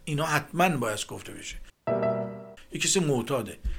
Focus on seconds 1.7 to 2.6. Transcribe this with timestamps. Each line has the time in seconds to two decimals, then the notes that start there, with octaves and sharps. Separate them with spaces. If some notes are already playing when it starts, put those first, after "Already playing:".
1.87 B2 G3 A#3 E5
2.03 E5